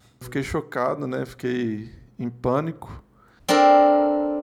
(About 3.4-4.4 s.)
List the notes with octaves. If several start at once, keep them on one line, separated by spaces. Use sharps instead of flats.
C4 D4 A4 A#4